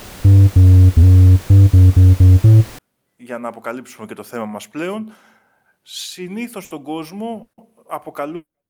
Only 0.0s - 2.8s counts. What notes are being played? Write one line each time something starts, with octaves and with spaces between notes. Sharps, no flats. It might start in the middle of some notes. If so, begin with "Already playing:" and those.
G2
F#2
E2
F#2
G2
F#2
F#2
F#2
A2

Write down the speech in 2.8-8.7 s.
για να αποκαλύψουμε και το θέμα μας πλέον, συνήθως στον κόσμο